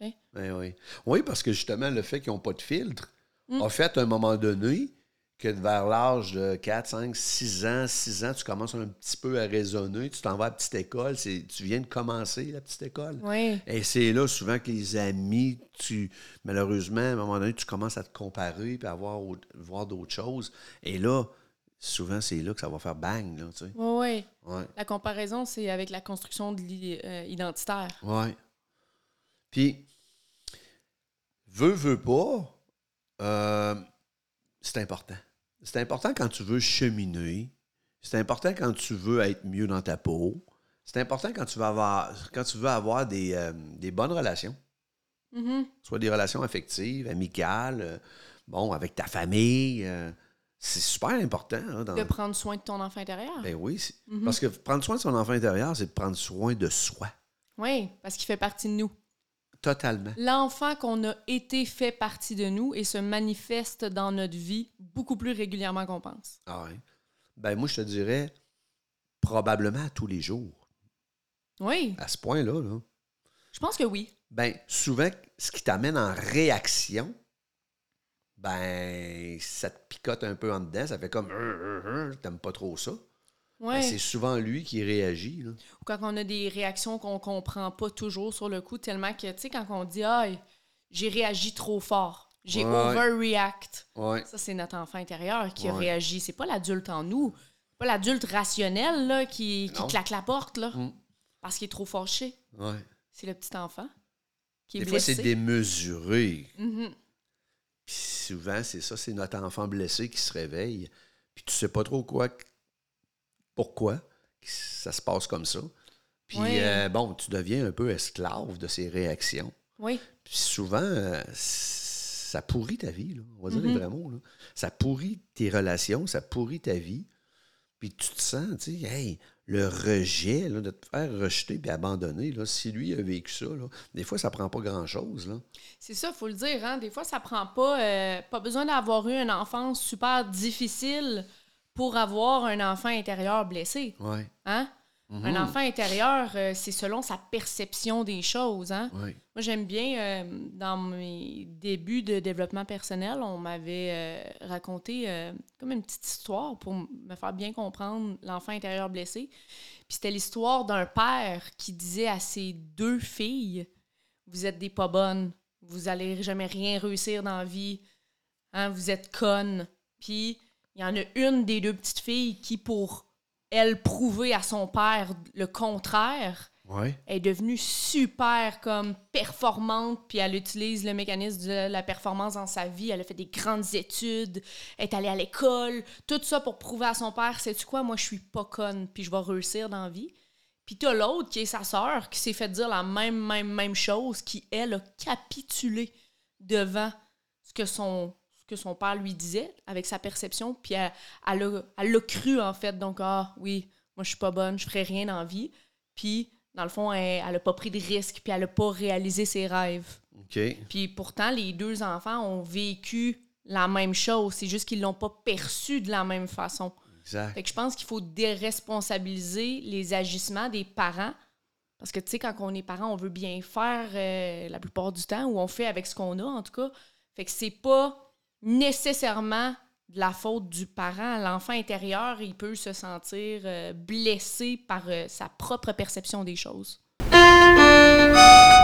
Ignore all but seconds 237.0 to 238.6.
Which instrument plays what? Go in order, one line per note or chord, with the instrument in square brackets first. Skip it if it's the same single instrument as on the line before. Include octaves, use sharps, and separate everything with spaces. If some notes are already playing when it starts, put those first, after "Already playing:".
[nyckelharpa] F4
D4
F#5 D#6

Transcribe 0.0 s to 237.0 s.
Ben oui. Oui, parce que justement, le fait qu'ils n'ont pas de filtre Mm. a fait à un moment donné que vers l'âge de 4, 5, 6 ans, 6 ans, tu commences un petit peu à raisonner, tu t'en vas à la petite école, c'est, tu viens de commencer la petite école. Oui. Et c'est là souvent que les amis, tu malheureusement, à un moment donné, tu commences à te comparer puis à voir d'autres choses. Et là, souvent, c'est là que ça va faire bang, là, tu sais. Oui, oui. Ouais. La comparaison, c'est avec la construction de l'i- euh. Ouais. Puis, veux, veux pas, euh, c'est important. C'est important quand tu veux cheminer. C'est important quand tu veux être mieux dans ta peau. C'est important quand tu veux avoir, quand tu veux avoir des, euh, des bonnes relations. Soit des relations affectives, amicales, bon, avec ta famille. C'est super important. hein, dans- De prendre soin de ton enfant intérieur. Ben oui. c'est- Parce que prendre soin de son enfant intérieur, c'est de prendre soin de soi. Oui, parce qu'il fait partie de nous. Totalement. L'enfant qu'on a été fait partie de nous et se manifeste dans notre vie beaucoup plus régulièrement qu'on pense. Ah ouais. Ben moi, je te dirais probablement à tous les jours. Oui, À ce point-là, là. je pense que oui. Ben, souvent, ce qui t'amène en réaction, ben, ça te picote un peu en dedans. Ça fait comme, Euh, euh, euh, t'aimes pas trop ça. Ouais. Ben, c'est souvent lui qui réagit. Là. Ou quand on a des réactions qu'on comprend pas toujours sur le coup, tellement que, tu sais, quand on dit Ah, j'ai réagi trop fort, j'ai Ouais. overreact. Ouais. Ça, c'est notre enfant intérieur qui a Ouais. réagi. C'est pas l'adulte en nous. Pas l'adulte rationnel là, qui, qui claque la porte là, Mm. parce qu'il est trop fâché. Ouais. C'est le petit enfant qui est Des fois, blessé. c'est démesuré. Mhm. Puis souvent, c'est ça, c'est notre enfant blessé qui se réveille. Puis tu sais pas trop quoi, pourquoi ça se passe comme ça. Puis euh, bon, tu deviens un peu esclave de ses réactions. Oui. Puis souvent, euh, ça pourrit ta vie, là. on va dire les vrais mots. Là. Ça pourrit tes relations, ça pourrit ta vie. Puis tu te sens, tu sais, hey, le rejet, là, de te faire rejeter puis abandonner, là, si lui a vécu ça, là, des fois, ça prend pas grand-chose. C'est ça, faut le dire. Hein? Des fois, ça prend pas, euh, pas besoin d'avoir eu une enfance super difficile pour avoir un enfant intérieur blessé. Ouais, Hein? Un enfant intérieur, euh, c'est selon sa perception des choses. Hein? Moi, j'aime bien, euh, dans mes débuts de développement personnel, on m'avait euh, raconté comme une petite histoire pour me faire bien comprendre l'enfant intérieur blessé. Puis c'était l'histoire d'un père qui disait à ses deux filles Vous êtes des pas bonnes, vous allez jamais rien réussir dans la vie, hein, vous êtes connes. Puis il y en a une des deux petites filles qui, pour elle prouver à son père le contraire, Ouais. elle est devenue super comme performante, puis elle utilise le mécanisme de la performance dans sa vie. Elle a fait des grandes études, elle est allée à l'école, tout ça pour prouver à son père, sais-tu quoi, moi je suis pas conne, puis je vais réussir dans la vie. Puis t'as l'autre qui est sa sœur, qui s'est fait dire la même, même, même chose, qui, elle, a capitulé devant ce que son, que son père lui disait, avec sa perception, puis elle, elle l'a cru, en fait. Donc, ah oui, moi, je suis pas bonne, je ferai rien la vie. Puis, dans le fond, elle, elle a pas pris de risques, puis elle a pas réalisé ses rêves. OK. Puis pourtant, les deux enfants ont vécu la même chose. C'est juste qu'ils l'ont pas perçu de la même façon. Exact. Fait que je pense qu'il faut déresponsabiliser les agissements des parents. Parce que, tu sais, quand on est parent, on veut bien faire euh, la plupart du temps, ou on fait avec ce qu'on a, en tout cas. Fait que c'est pas nécessairement de la faute du parent. L'enfant intérieur, il peut se sentir euh, blessé par euh, sa propre perception des choses.